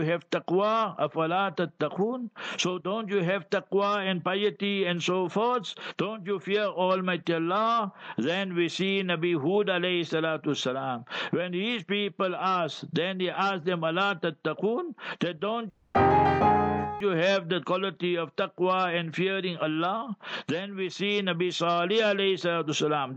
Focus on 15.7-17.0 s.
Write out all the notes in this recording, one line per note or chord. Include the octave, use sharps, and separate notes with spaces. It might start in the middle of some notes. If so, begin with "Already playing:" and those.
F2 C3 D#3 G4 G5
G#4 G#5
G4 G5
F2 D3 G#3 G#4 G#5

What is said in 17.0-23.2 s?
you have the quality of taqwa and fearing Allah? Then we see Nabi Salih alayhi salam.